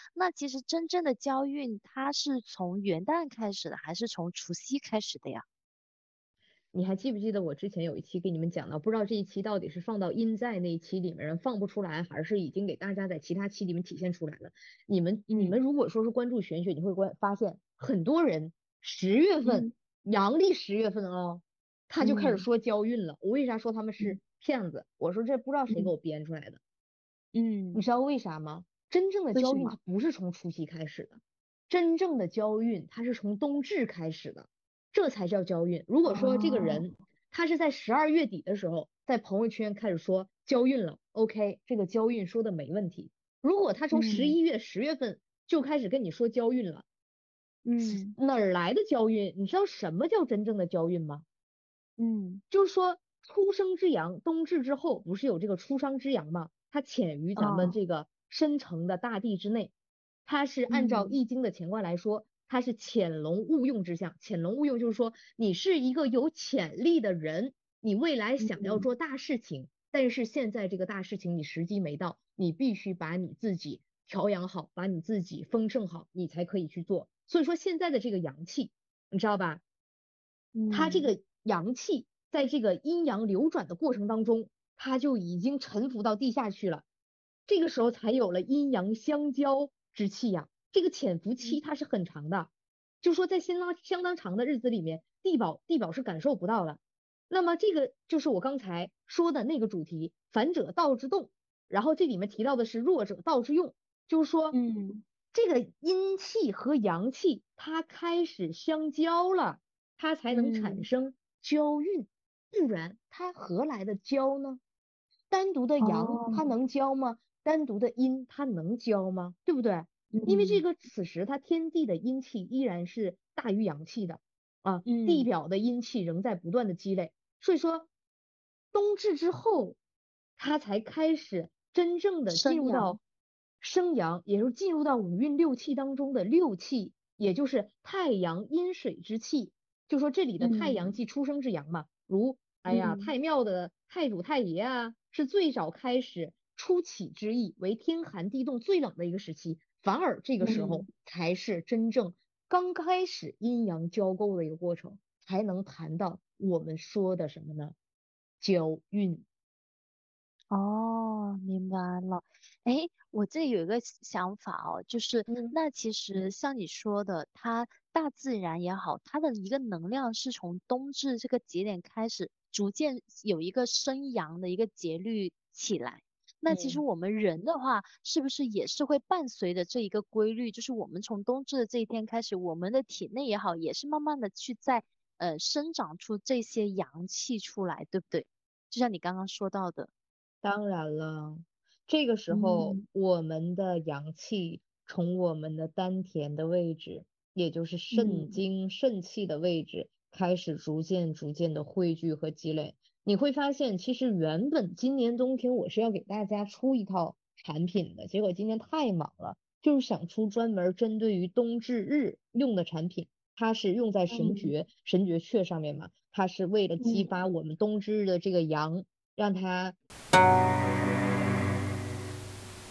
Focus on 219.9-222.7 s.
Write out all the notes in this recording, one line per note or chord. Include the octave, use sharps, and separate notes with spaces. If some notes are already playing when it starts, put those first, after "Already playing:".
G2 B2 F#3 F#5